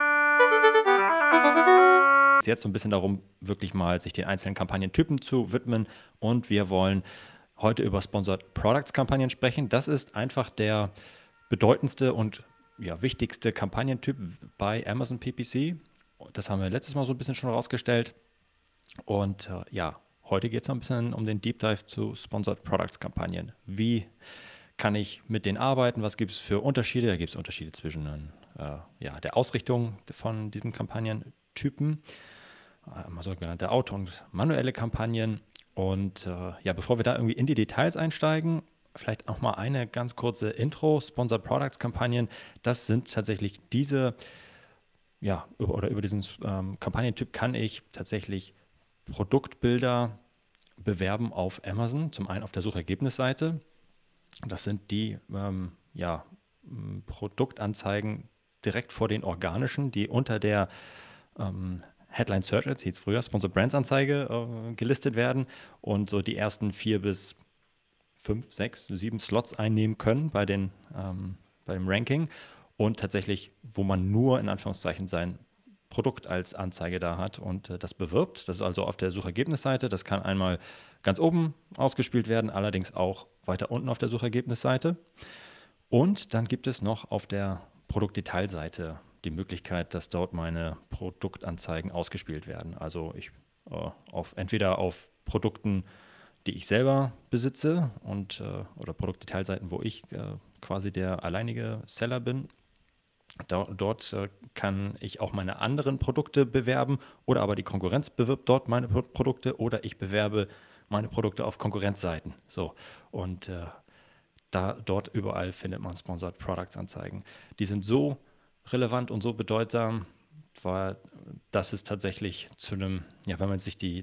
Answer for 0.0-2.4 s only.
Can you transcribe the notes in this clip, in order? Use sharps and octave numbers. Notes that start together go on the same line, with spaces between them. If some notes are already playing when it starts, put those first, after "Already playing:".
Already playing: D4
B4
A4
A4
A4
B3 G4
G3
E4
D4
B3 E4
D4
B3 E4
F#4
C#4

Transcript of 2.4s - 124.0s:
es jetzt so ein bisschen darum, wirklich mal sich den einzelnen Kampagnentypen zu widmen. Und wir wollen heute über Sponsored Products Kampagnen sprechen. Das ist einfach der bedeutendste und ja, wichtigste Kampagnentyp bei Amazon PPC. Das haben wir letztes Mal so ein bisschen schon rausgestellt. Und äh, ja, heute geht es ein bisschen um den Deep Dive zu Sponsored Products Kampagnen. Wie kann ich mit denen arbeiten? Was gibt es für Unterschiede? Da gibt es Unterschiede zwischen äh, ja, der Ausrichtung von diesen Kampagnentypen, äh, sogenannte Auto- und manuelle Kampagnen. Und äh, ja, bevor wir da irgendwie in die Details einsteigen, vielleicht auch mal eine ganz kurze Intro. Sponsored Products Kampagnen, das sind tatsächlich diese, ja, über, oder über diesen ähm, Kampagnentyp kann ich tatsächlich Produktbilder bewerben auf Amazon. Zum einen auf der Suchergebnisseite das sind die ähm, ja, Produktanzeigen direkt vor den organischen, die unter der ähm, Headline Search Ads, hieß früher, Sponsor Brands Anzeige, äh, gelistet werden und so die ersten vier bis fünf, sechs, sieben Slots einnehmen können bei, den, ähm, bei dem Ranking und tatsächlich, wo man nur in Anführungszeichen sein Produkt als Anzeige da hat und äh, das bewirbt. Das ist also auf der Suchergebnisseite. Das kann einmal ganz oben ausgespielt werden, allerdings auch weiter unten auf der Suchergebnisseite. Und dann gibt es noch auf der Produktdetailseite die Möglichkeit, dass dort meine Produktanzeigen ausgespielt werden. Also ich äh, auf, entweder auf Produkten, die ich selber besitze und äh, oder Produktdetailseiten, wo ich äh, quasi der alleinige Seller bin Dort äh, kann ich auch meine anderen Produkte bewerben oder aber die Konkurrenz bewirbt dort meine Produkte oder ich bewerbe meine Produkte auf Konkurrenzseiten. So und äh, da dort überall findet man Sponsored Products Anzeigen. Die sind so relevant und so bedeutsam, weil das ist tatsächlich zu einem, ja, wenn man sich die,